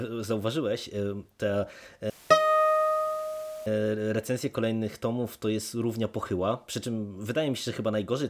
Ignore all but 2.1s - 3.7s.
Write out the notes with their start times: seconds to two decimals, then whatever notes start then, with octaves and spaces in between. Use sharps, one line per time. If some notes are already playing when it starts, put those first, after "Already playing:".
2.30 D#5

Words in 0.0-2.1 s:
zauważyłeś, e, te